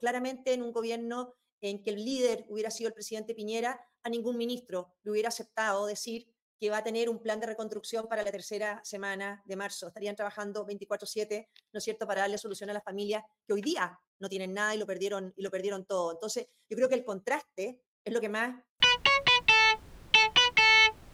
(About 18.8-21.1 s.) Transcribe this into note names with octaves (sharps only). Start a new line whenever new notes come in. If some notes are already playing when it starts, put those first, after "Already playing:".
B4
C#5
B4
A4
A4
B4
A4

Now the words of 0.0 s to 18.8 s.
Claramente en un gobierno en que el líder hubiera sido el presidente Piñera, a ningún ministro le hubiera aceptado decir que va a tener un plan de reconstrucción para la tercera semana de marzo. Estarían trabajando 24/7, ¿no es cierto?, para darle solución a las familias que hoy día no tienen nada y lo perdieron, y lo perdieron todo. Entonces, yo creo que el contraste es lo que más